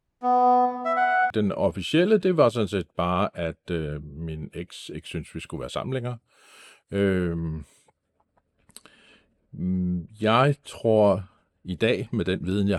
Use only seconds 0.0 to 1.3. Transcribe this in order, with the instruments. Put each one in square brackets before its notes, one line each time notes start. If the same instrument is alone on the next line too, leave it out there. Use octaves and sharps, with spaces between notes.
[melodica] B3
E5
F#5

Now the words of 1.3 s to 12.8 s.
den officielle, det var sådan set bare, at øh, min eks ikke synes, vi skulle være sammen længere. Øhm, mm, jeg tror i dag, med den viden, jeg